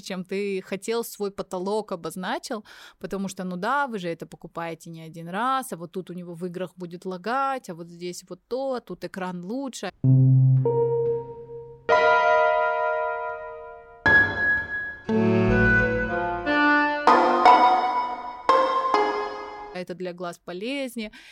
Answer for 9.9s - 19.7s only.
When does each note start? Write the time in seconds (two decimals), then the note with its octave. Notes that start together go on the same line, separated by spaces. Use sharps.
10.04 C3
10.65 A#4
11.89 A#4 D#5 F5 B5
14.06 G#6
15.09 A2 F#3 A3
15.48 G#1 B4
16.08 F3
16.47 D4
17.07 F3 B3
17.45 F#5 B5
18.49 C5
18.94 G#4